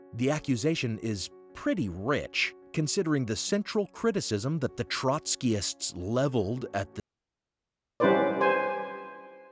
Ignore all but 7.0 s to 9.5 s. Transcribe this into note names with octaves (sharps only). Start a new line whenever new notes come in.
G3 C#4 E4 B4 C5 D5
C5 G#5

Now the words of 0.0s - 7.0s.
the accusation is pretty rich, considering the central criticism that the Trotskyists leveled at the